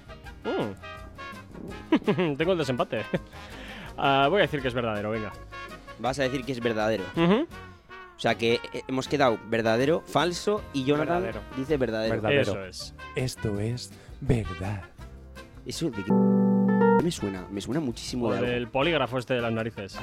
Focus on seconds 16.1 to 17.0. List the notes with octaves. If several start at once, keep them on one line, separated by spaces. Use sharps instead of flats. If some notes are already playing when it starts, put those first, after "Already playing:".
Already playing: B2 G3 A4
A4
A#4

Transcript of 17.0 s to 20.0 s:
me suena? Me suena muchísimo de algo. polígrafo este de las narices.